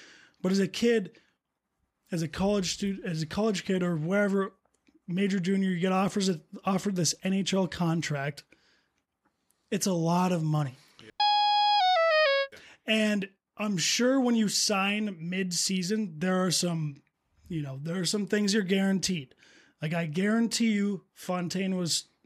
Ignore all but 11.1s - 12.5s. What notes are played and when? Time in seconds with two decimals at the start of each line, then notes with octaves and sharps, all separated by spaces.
11.20 G#5
11.81 F#5
11.96 E5
12.11 D#5
12.26 C#5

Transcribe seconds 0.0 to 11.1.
but as a kid, as a college student, as a college kid or wherever, major junior, you get offers offered this NHL contract. It's a lot of money.